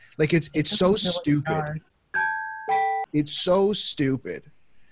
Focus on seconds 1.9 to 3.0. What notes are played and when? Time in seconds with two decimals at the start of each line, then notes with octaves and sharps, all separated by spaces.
2.14 A5 G6 G#6
2.68 A4 G5 B5 B6